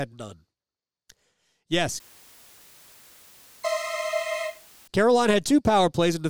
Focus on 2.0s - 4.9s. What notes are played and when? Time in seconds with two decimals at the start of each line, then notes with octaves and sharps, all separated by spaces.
3.64 D#5 E5 C6 C7